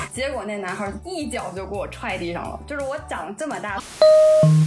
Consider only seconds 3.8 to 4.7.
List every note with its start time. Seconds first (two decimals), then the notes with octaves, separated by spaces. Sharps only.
4.02 D#5
4.43 D#3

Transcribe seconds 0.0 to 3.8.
结果那男孩一脚就给我踹地上了，就是我长这么大。